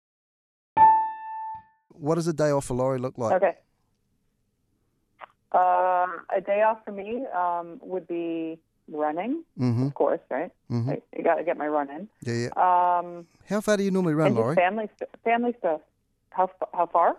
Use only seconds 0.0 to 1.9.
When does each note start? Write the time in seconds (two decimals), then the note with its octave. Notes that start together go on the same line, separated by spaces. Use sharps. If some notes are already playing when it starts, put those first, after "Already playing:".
0.77 A5